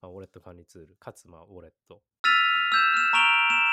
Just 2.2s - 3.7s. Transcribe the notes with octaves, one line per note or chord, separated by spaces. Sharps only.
E6 F6 A6 B6 D#7 F7
E6
E6 G6 E7
F6 E7
A#5 C#6 D7 F7 G7
E7